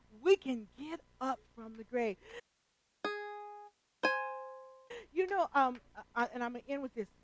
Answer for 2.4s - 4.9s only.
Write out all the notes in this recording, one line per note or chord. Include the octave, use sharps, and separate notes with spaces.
G#4
C5 G#5